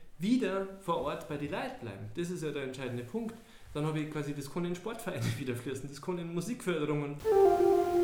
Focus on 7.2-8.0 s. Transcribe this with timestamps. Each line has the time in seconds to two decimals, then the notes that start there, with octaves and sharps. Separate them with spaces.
7.24 A4
7.32 G4
7.45 F4
7.60 G4
7.73 F4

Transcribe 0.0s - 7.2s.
wieder vor Ort bei den Leuten bleiben. Das ist ja der entscheidende Punkt. Dann habe ich quasi, das kann in Sportvereine wieder fließen, das kann in Musikförderung und